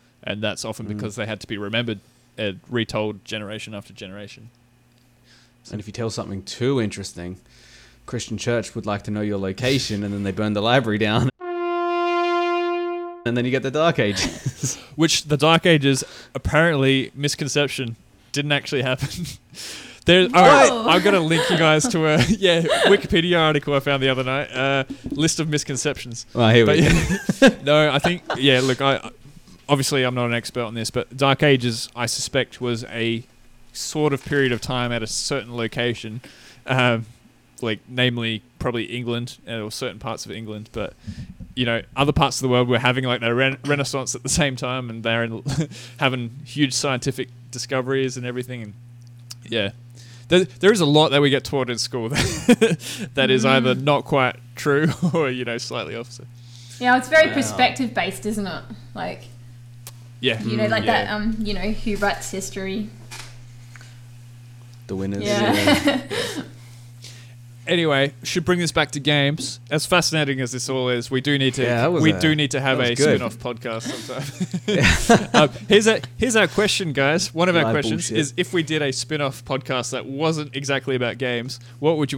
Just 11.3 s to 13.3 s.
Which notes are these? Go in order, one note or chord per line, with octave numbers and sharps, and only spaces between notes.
F4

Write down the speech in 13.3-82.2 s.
and then you get the Dark Ages. which the dark ages apparently misconception didn't actually happen there all right Whoa. I'm gonna link you guys to a yeah wikipedia article i found the other night uh, list of misconceptions well, here But we go. yeah, no, I think yeah. Look, I obviously I'm not an expert on this, but Dark Ages I suspect was a sort of period of time at a certain location, um, like namely probably England uh, or certain parts of England, but you know other parts of the world were having like their ren- renaissance at the same time, and they're in, having huge scientific discoveries and everything, and yeah. There, there is a lot that we get taught in school that, that is either not quite true or you know slightly opposite. Yeah, it's very Wow. perspective based, isn't it? Like Yeah, you know, like Mm, yeah. that. Um, you know, who writes history? the winners. Yeah. Anyway, should bring this back to games. As fascinating as this all is, we do need to. Yeah, we a- do need to have a spin-off podcast sometime. um, here's a here's our question, guys. One of our questions bullshit. is: if we did a spin-off podcast that wasn't exactly about games, what would you